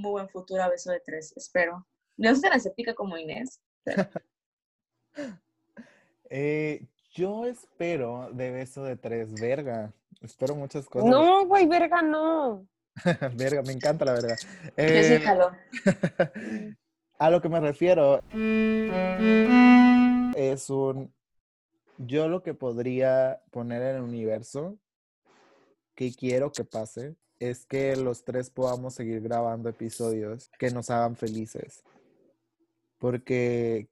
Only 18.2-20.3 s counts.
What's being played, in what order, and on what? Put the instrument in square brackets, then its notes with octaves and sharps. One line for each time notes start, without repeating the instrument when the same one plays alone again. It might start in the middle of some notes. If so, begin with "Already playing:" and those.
[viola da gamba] A3
F#3
A3
B3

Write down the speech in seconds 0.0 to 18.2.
muy buen futuro a Beso de Tres. Espero. No soy tan escéptica como Inés. Eh, yo espero de Beso de Tres, verga. Espero muchas cosas. No, güey, verga, no. verga, me encanta la verga. Yo sí Eh, jalo. A lo que me refiero